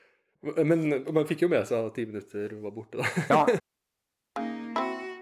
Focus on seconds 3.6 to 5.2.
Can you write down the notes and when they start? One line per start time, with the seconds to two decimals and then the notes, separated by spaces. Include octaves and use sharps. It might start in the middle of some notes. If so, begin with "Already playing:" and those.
4.36 C#3 A#3 D#4
4.76 C4 E4 F#4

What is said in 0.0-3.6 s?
Men man fikk jo med seg at ti minutter var borte. da Ja.